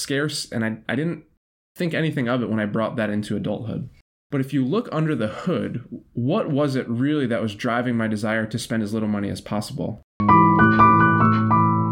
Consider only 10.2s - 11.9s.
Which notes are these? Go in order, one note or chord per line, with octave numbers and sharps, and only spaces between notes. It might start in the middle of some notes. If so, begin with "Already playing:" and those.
Already playing: G#2 C#6
E3 B5 D6
A2 D6 F#6
B5 D6
E3
D6 F#6
A2 C#6 E6
E3 B5 D6